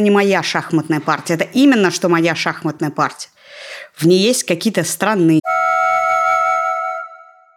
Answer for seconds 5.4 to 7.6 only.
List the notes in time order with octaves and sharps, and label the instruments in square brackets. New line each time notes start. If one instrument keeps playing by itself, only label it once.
[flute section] E5 F#5 E6 F6